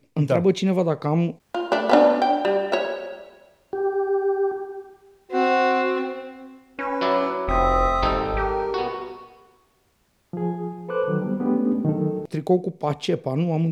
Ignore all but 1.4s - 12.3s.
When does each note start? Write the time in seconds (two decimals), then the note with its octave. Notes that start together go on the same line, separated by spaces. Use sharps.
1.54 F4
1.72 A3 D4
1.89 B3 C#4 D4
2.22 G5
2.45 G3
2.72 C#5 E5
3.73 G4
5.32 C4 F#4
6.79 C#4 B4
7.01 F#3 E4 D5
7.48 F1 C4 E5 D#6
8.02 G#1 G3 D#4 A4
8.37 G4 A#4
8.74 B3 F#4
10.33 F3 G#4
10.89 A4 B4 C5 D6 F#6
11.08 D#3 F#3
11.22 G3 B3
11.40 G#3 A3 B3 C#4 D4 G4
11.84 D#3 F#3 A4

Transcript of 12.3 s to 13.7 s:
tricou cu Pacepa. Nu, am un